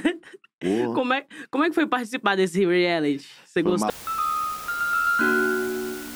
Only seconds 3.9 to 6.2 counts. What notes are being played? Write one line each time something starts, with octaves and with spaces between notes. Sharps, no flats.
E6
D#6
F6
F6
E6
F6
A#3 D4 F#4 F#6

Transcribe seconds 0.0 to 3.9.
Porra, Como, é, como é que foi participar desse reality? Você foi uma gostou?